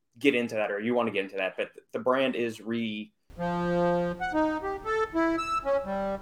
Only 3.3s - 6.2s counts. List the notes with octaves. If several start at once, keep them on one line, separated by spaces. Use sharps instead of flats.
F3
F#5
D#4
G4
A4
E4
E6
C#4
G3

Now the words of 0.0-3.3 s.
get into that or you want to get into that, but the brand is re